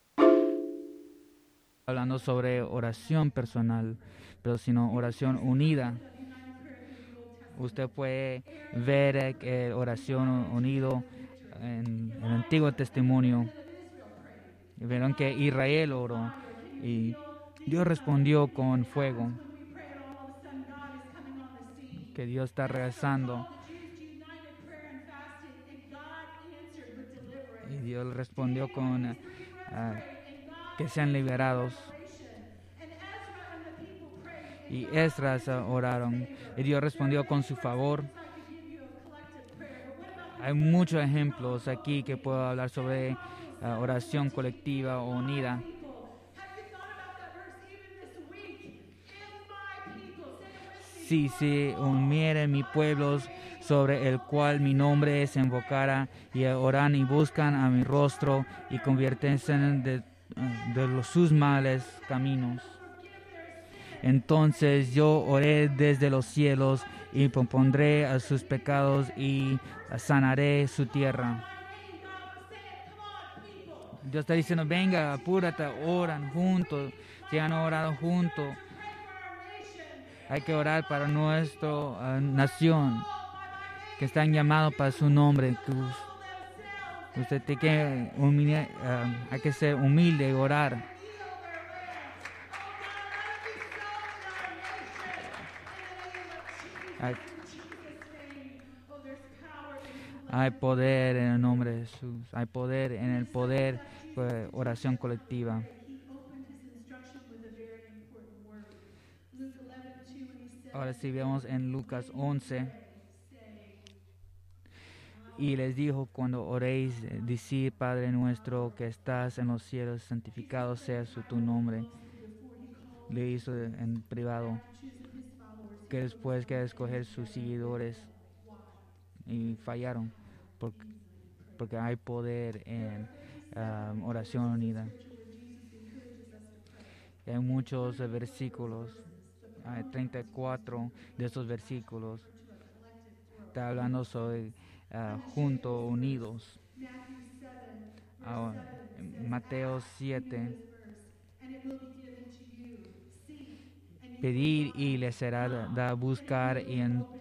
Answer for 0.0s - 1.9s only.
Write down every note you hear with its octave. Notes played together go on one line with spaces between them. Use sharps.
D4 E4 F4 G#4 C5 E5